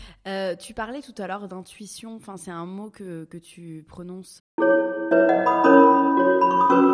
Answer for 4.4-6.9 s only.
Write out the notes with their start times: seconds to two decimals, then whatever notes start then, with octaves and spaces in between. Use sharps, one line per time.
4.58 E4 G#4 C#5
5.11 E4 B4 C#5 E5
5.29 D#5 F#5
5.46 B5 D#6
5.64 C#4 E4 A#4 C#5 B5 D#6
6.17 F#4 C#5
6.41 B5
6.51 C#6
6.61 D#6
6.70 C#4 F#4 B4 C#6 E6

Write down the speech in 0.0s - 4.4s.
Euh, tu parlais tout à l'heure d'intuition, enfin c'est un mot que, que tu prononces